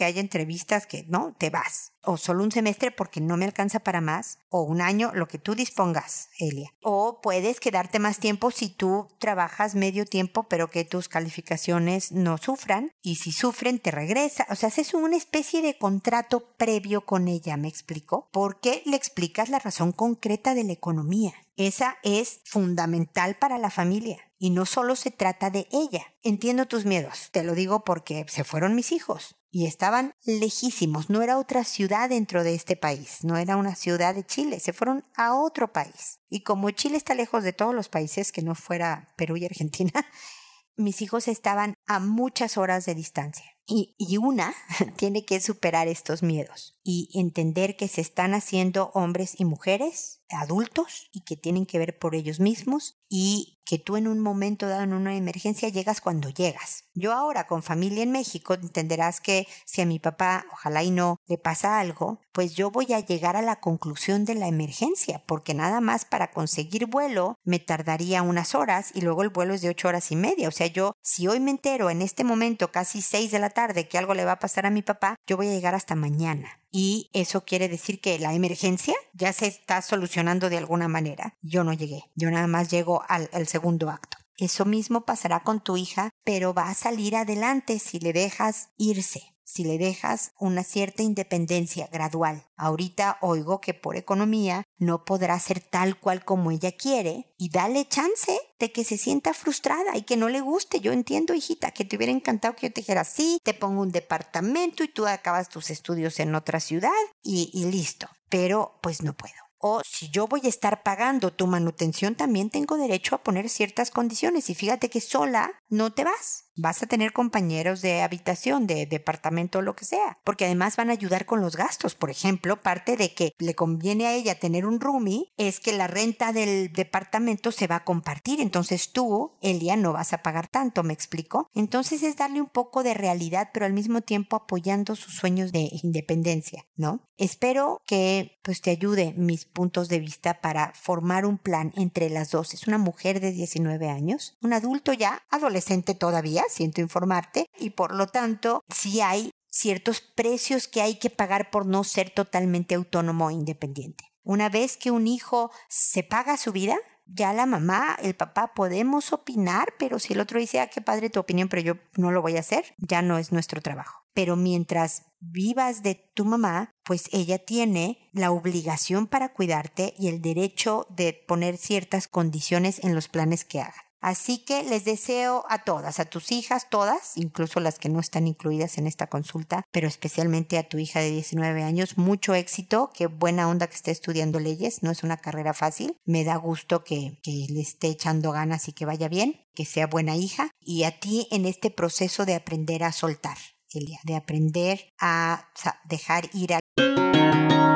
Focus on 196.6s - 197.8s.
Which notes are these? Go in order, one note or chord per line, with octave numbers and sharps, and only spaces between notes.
C#4 C5
F#3
D#3 C#5
D#3
C#4 A#5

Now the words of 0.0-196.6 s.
haya entrevistas que no, te vas. O solo un semestre porque no me alcanza para más. O un año, lo que tú dispongas, Elia. O puedes quedarte más tiempo si tú trabajas medio tiempo pero que tus calificaciones no sufran. Y si sufren, te regresa. O sea, haces una especie de contrato previo con ella, ¿me explico? Porque le explicas la razón concreta de la economía. Esa es fundamental para la familia. Y no solo se trata de ella. Entiendo tus miedos. Te lo digo porque se fueron mis hijos y estaban lejísimos, no era otra ciudad dentro de este país, no era una ciudad de Chile, se fueron a otro país. Y como Chile está lejos de todos los países que no fuera Perú y Argentina, mis hijos estaban a muchas horas de distancia. Y, y, una tiene que superar estos miedos y entender que se están haciendo hombres y mujeres adultos y que tienen que ver por ellos mismos y que tú en un momento dado en una emergencia llegas cuando llegas. Yo ahora con familia en México entenderás que si a mi papá, ojalá y no, le pasa algo, pues yo voy a llegar a la conclusión de la emergencia, porque nada más para conseguir vuelo me tardaría unas horas y luego el vuelo es de ocho horas y media. O sea, yo si hoy me entero en este momento casi seis de la tarde que algo le va a pasar a mi papá, yo voy a llegar hasta mañana. Y eso quiere decir que la emergencia ya se está solucionando de alguna manera. Yo no llegué, yo nada más llego al, segundo acto. Eso mismo pasará con tu hija, pero va a salir adelante si le dejas irse si le dejas una cierta independencia gradual. Ahorita oigo que por economía no podrá ser tal cual como ella quiere y dale chance de que se sienta frustrada y que no le guste. Yo entiendo, hijita, que te hubiera encantado que yo te dijera, sí, te pongo un departamento y tú acabas tus estudios en otra ciudad y, y listo. Pero pues no puedo o si yo voy a estar pagando tu manutención, también tengo derecho a poner ciertas condiciones. Y fíjate que sola no te vas. Vas a tener compañeros de habitación, de departamento lo que sea, porque además van a ayudar con los gastos. Por ejemplo, parte de que le conviene a ella tener un roomie es que la renta del departamento se va a compartir. Entonces tú, Elia, no vas a pagar tanto, ¿me explico? Entonces es darle un poco de realidad, pero al mismo tiempo apoyando sus sueños de independencia, ¿no? Espero que pues te ayude mis puntos de vista para formar un plan entre las dos. Es una mujer de 19 años, un adulto ya, adolescente todavía, siento informarte, y por lo tanto, si hay ciertos precios que hay que pagar por no ser totalmente autónomo e independiente. Una vez que un hijo se paga su vida, ya la mamá, el papá podemos opinar, pero si el otro dice, ah, qué padre tu opinión, pero yo no lo voy a hacer, ya no es nuestro trabajo. Pero mientras vivas de tu mamá, pues ella tiene la obligación para cuidarte y el derecho de poner ciertas condiciones en los planes que hagan. Así que les deseo a todas, a tus hijas, todas, incluso las que no están incluidas en esta consulta, pero especialmente a tu hija de 19 años, mucho éxito, qué buena onda que esté estudiando leyes, no es una carrera fácil, me da gusto que, que le esté echando ganas y que vaya bien, que sea buena hija, y a ti en este proceso de aprender a soltar de aprender a dejar ir a